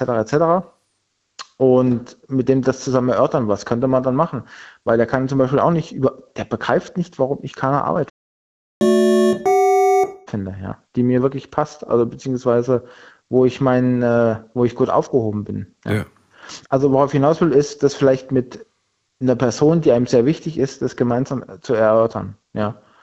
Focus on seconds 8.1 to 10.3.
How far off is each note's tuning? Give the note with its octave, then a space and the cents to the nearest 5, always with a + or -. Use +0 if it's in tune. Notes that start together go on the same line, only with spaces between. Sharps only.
A3 +0 F#4 -20 D5 +0
G4 +0 F#5 +0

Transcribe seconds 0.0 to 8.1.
etc und mit dem das zusammen erörtern, was könnte man dann machen? Weil er kann zum Beispiel auch nicht über, der begreift nicht, warum ich keine Arbeit